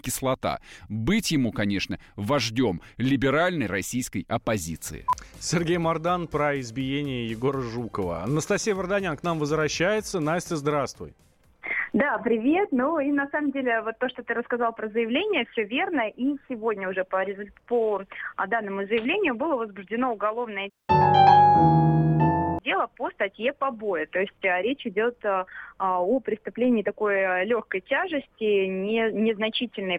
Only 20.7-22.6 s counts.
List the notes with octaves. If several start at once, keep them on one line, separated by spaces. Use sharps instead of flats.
G2 D3 F#3 A5
G#5
G5
G#5
D#2 C#3 E3
F2 C#3 E3 A5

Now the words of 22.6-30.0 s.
дело по статье побоя. То есть а, речь идет а, а, о преступлении такой а, легкой тяжести, не, незначительные